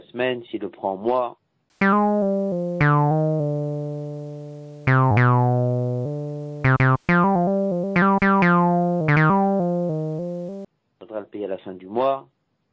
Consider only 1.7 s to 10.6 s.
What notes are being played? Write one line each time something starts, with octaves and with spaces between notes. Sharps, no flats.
G3
G#3
G3
F3
D3
D#3
D3
C3
G#2
B2
D3
C3
C3
F3
G3
F3
G3
F3
G3
F3
G3
G3
F3
D#3
D3
D#3
G3
F3
D#3
F3
G3